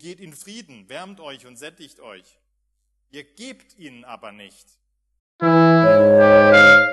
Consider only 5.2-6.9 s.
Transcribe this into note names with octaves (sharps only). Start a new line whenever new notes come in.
E3 E4
G#2 C#5
G4
F5